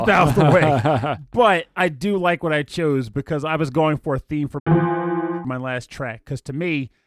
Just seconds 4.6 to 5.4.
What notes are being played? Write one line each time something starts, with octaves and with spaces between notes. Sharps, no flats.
E3 F3